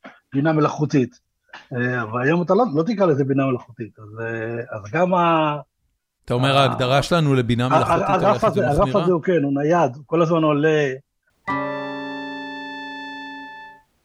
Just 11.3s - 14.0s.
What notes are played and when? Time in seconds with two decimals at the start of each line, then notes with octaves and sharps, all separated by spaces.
11.48 C#3 G3 C#4 G5 A5 B5 D6 B6